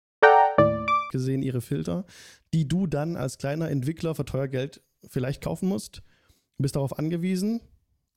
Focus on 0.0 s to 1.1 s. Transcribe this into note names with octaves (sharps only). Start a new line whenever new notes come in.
A4 D5 F#5 G5 A#5
D#2 A2 D5
D6